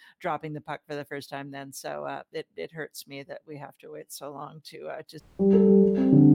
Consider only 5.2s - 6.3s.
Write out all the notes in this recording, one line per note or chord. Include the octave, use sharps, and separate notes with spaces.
G3
A4
G3
G3
C4
D3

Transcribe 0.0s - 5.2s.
dropping the puck for the first time then. So uh, it, it hurts me that we have to wait so long to to